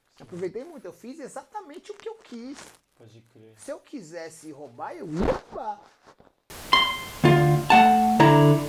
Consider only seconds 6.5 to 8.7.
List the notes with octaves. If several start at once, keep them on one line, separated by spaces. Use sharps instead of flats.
C6
D2 F4
A3 F#5 A5
D3 E4 A#5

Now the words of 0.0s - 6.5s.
Aproveitei muito. Eu fiz exatamente o que eu quis. Pode crer. Se eu quisesse roubar, eu ia roubar.